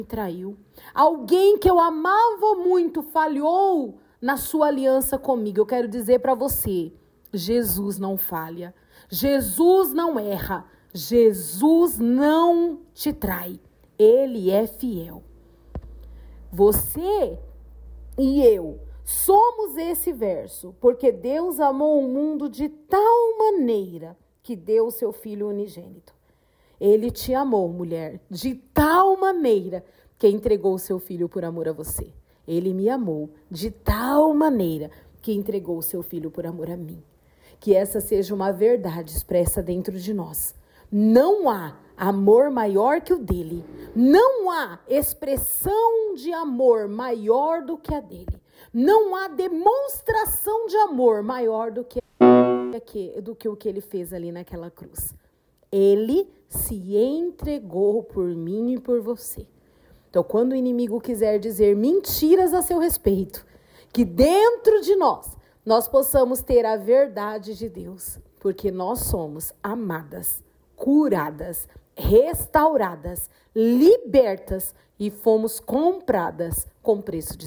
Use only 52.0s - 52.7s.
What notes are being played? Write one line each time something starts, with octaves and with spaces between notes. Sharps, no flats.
B2